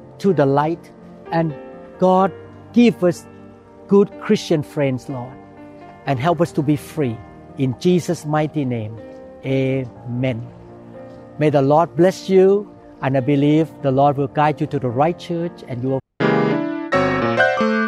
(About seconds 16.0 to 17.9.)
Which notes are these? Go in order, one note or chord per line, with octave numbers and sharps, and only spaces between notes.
C#3 E3 G#3 A#3 G4
D4 E4
G1 C4 F#4 C#5 E6 A#6
A#2 C#5
C5 D5 E5 F#5 F#6 G6
A3 C5 D6